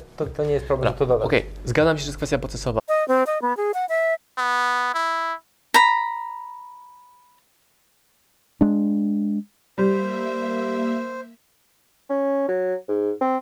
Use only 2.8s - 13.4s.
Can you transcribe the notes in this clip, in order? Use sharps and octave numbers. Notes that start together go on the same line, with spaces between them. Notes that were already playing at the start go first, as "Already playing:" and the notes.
D#5
C4
D#5
B3
G#4
F#5
E5
B3
E4
A#5 B5
G#3 D4
G3 A#3 C5 E5
C#4
F#3
G#2
C4